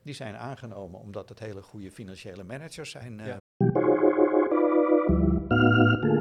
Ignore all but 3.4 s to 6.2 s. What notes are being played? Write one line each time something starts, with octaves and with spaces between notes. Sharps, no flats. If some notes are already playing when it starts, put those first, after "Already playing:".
B2 E3 F#3 G3 G4
D#4 F4 F#4 G#4 C5 C#5
D#4 F4 B4 D5
D2 F3 G3 E4
A2 B3 D#4 F#4 F5 F6
D3 A3 A#3 F4 G#4 A4